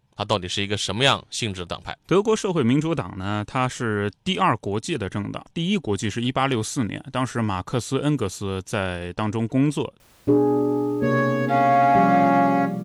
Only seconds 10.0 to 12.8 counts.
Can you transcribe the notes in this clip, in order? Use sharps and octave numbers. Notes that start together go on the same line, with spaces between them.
B2 D4 G#4
C3 A#3 C#5
C#4 F5
F3 G3 D5